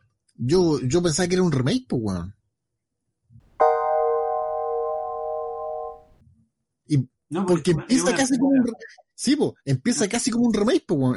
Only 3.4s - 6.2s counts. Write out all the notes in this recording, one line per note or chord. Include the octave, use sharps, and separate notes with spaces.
A#4 D#5 F#5 G5 C6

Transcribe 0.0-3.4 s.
yo, yo pensaba que era un remake, pues, weón.